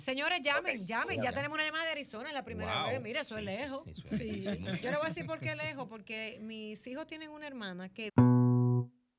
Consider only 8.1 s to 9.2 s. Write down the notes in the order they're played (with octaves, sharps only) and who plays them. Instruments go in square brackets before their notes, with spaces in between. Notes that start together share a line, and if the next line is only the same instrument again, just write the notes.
[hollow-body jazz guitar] B2